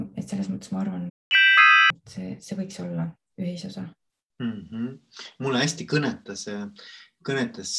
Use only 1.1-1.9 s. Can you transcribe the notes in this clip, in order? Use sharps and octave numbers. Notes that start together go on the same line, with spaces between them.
G6 B6 D7 E7 F#7
D#6 E6 G#6 C7 D#7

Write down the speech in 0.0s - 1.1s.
et selles mõttes ma arvan,